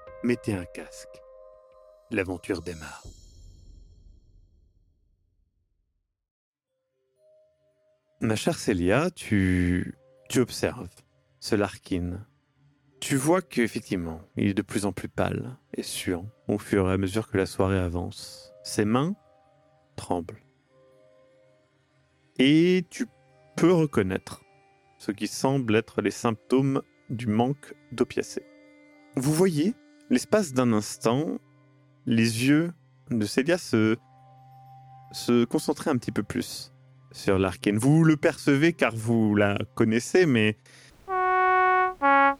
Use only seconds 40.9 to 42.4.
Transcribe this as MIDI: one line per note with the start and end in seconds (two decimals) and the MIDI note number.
41.10 41.89 66
42.02 42.29 61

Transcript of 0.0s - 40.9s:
mettez un casque. L'aventure démarre. Ma chère Célia, tu, tu observes ce Larkin. Tu vois qu'effectivement, il est de plus en plus pâle et suant au fur et à mesure que la soirée avance. Ses mains tremblent. Et tu peux reconnaître ce qui semble être les symptômes du manque d'opiacés. Vous voyez, l'espace d'un instant, les yeux de Célia se, se concentrer un petit peu plus sur Larkin. Vous le percevez car vous la connaissez, mais